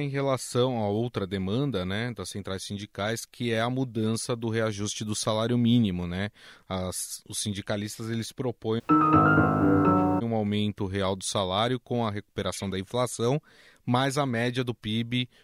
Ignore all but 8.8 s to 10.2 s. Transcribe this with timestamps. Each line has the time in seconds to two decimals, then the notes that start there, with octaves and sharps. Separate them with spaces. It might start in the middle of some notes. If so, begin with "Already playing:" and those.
8.89 D#3 E6
9.01 D#6
9.13 G#1 E6
9.25 F6
9.37 G#1
9.61 G2
9.85 F#3 E6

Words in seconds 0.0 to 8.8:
em relação a outra demanda né, das centrais sindicais, que é a mudança do reajuste do salário mínimo. Né? As, os sindicalistas eles propõem